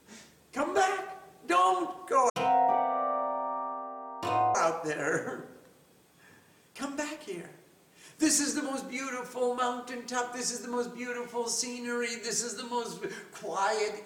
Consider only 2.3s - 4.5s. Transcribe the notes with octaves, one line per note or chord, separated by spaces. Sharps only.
B3 C4 A#4 E5 F5
G4 D5 F#5
A2 B3 D#4 F4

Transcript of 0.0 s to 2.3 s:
Come back. Don't go